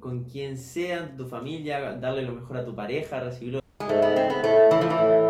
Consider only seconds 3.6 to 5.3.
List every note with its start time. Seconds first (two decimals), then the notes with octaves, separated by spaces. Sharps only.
3.80 G#3
3.89 G#2 A3
4.02 B3
4.16 C4
4.30 B3
4.43 A2 A3
4.71 E3
4.81 F3
4.90 E3
4.99 A2